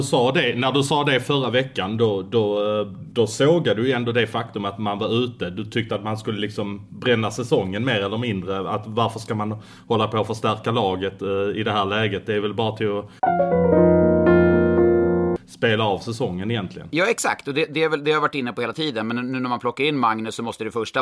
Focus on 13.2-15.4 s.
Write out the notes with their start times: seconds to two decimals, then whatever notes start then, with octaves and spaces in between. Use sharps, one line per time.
13.23 F#5
13.26 F3 F5
13.39 C#5
13.51 F2 B4
13.64 A#4
13.72 D#4
13.77 F2 F4
14.02 A#3
14.26 F2 F4
14.52 A#3
14.77 A#3 F4
15.02 F3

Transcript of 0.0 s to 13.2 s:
sa det, när du sa det förra veckan då, då, då sågade du ändå det faktum att man var ute. Du tyckte att man skulle liksom bränna säsongen mer eller mindre. Att varför ska man hålla på att förstärka laget eh, i det här läget? Det är väl bara till att